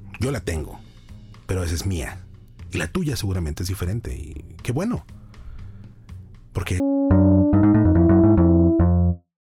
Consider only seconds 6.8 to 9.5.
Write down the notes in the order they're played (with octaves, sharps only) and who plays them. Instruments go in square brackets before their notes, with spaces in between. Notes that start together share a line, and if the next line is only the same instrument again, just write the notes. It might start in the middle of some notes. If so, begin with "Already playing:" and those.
Already playing: [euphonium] C#4
[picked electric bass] F#2 [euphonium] D4
[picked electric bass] G2 [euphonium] D#4
[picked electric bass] G#2
A2
F2
[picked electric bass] F2 [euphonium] E4
[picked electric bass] F#2
G#2
[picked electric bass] F2 [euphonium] E4
[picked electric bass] F2